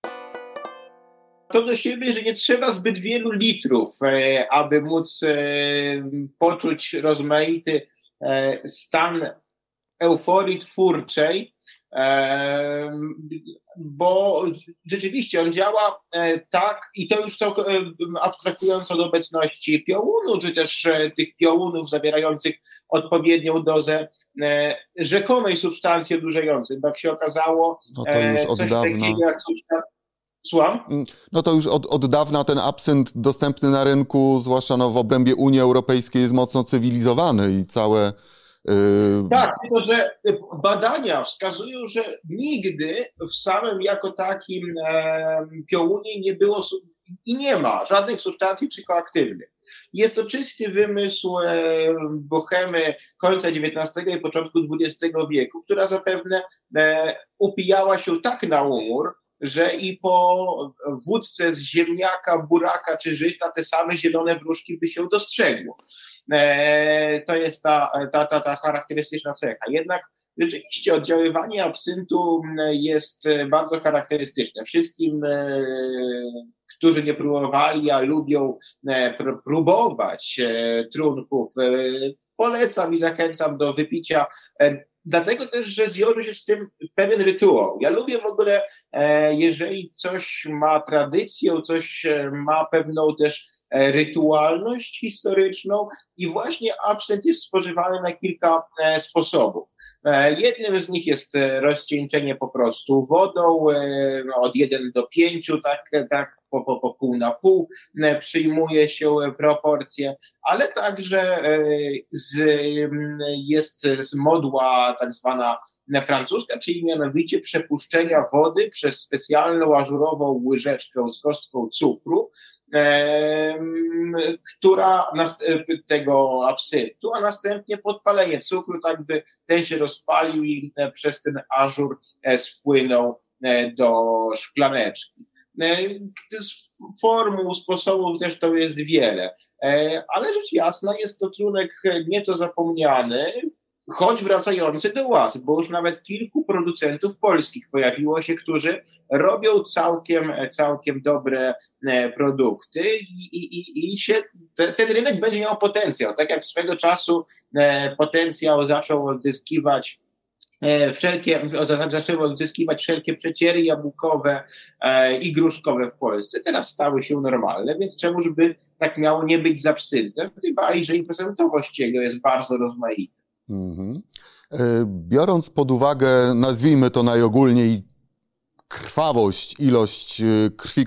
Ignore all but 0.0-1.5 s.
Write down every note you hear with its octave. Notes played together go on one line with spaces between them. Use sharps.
F3 B3 D4 B4
B4
D5
C5